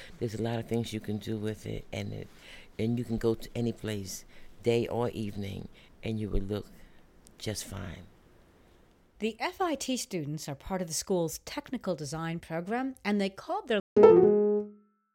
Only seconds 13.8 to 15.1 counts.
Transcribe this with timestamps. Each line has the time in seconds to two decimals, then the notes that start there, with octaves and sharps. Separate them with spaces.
13.96 G#3
14.03 A4
14.10 F3
14.16 F#4
14.23 G#3